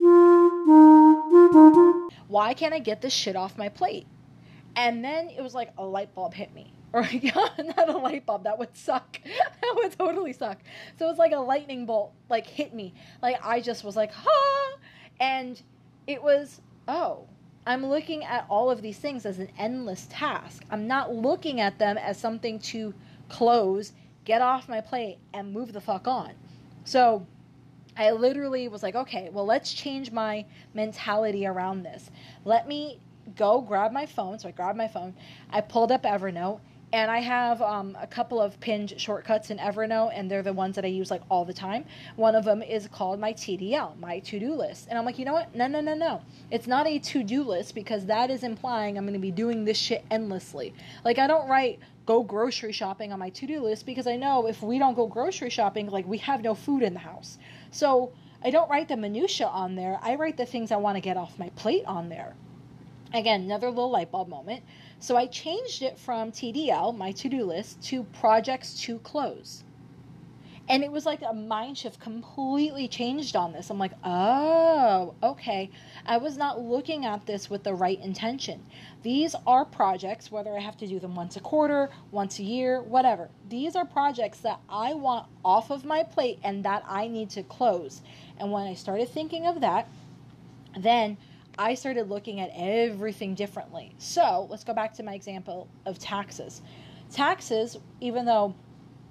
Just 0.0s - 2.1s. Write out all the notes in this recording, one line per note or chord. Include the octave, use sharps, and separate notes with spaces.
F4
D#4
F4
D#4
F4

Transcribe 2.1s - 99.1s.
Why can't I get this shit off my plate? And then it was like a light bulb hit me. Or not a light bulb, that would suck. that would totally suck. So it was like a lightning bolt like hit me. Like I just was like, "Ha!" And it was, "Oh, I'm looking at all of these things as an endless task. I'm not looking at them as something to close, get off my plate and move the fuck on." So I literally was like, okay, well, let's change my mentality around this. Let me go grab my phone. So I grabbed my phone. I pulled up Evernote and I have um, a couple of pinned shortcuts in Evernote, and they're the ones that I use like all the time. One of them is called my TDL, my to do list. And I'm like, you know what? No, no, no, no. It's not a to do list because that is implying I'm going to be doing this shit endlessly. Like, I don't write go grocery shopping on my to do list because I know if we don't go grocery shopping, like, we have no food in the house. So I don't write the minutia on there. I write the things I want to get off my plate on there. Again, another little light bulb moment. So I changed it from TDL, my to do list, to projects to close. And it was like a mind shift completely changed on this. I'm like, oh, okay. I was not looking at this with the right intention. These are projects, whether I have to do them once a quarter, once a year, whatever. These are projects that I want off of my plate and that I need to close. And when I started thinking of that, then I started looking at everything differently. So let's go back to my example of taxes. Taxes, even though